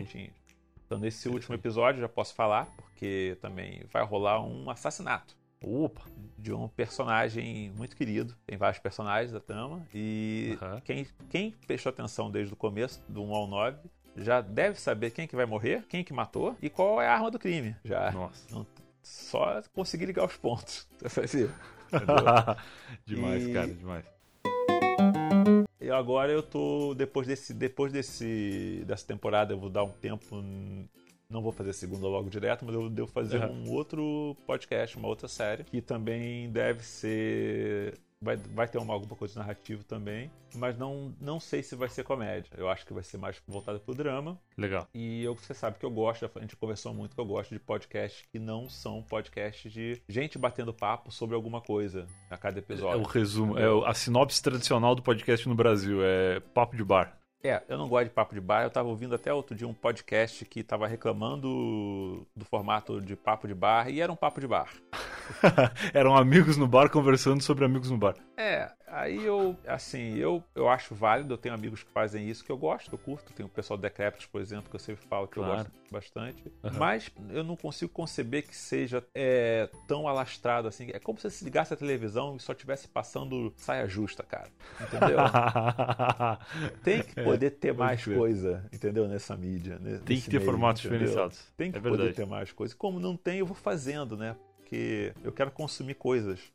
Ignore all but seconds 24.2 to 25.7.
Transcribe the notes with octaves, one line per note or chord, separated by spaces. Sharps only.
B4
F4
F#4
G3
D#3
G3
G#3